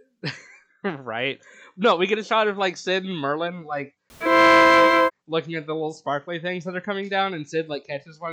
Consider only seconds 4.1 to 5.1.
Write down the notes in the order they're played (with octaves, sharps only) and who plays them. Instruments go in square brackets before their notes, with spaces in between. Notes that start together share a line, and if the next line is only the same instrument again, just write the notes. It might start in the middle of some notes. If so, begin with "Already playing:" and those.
[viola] E4 C5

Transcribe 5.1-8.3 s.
looking at the little sparkly things that are coming down, and Cid like catches one,